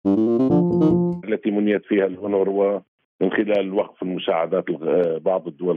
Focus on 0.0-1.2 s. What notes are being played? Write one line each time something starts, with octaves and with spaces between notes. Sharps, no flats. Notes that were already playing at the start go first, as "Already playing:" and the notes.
G2
A2
A#2
C3
D3 F3
F3
D#3
F3